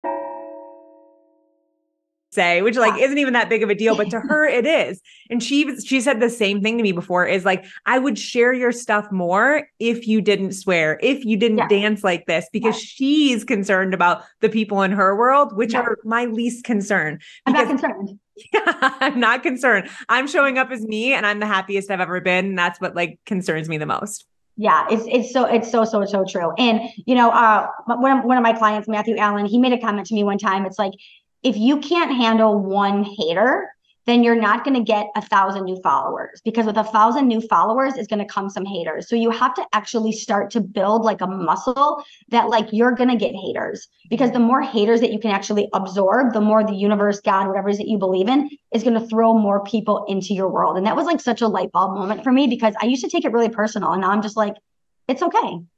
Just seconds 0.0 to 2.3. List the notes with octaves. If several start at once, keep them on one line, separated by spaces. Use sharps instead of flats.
D#4 F4 C#5 E5 G#5 A#5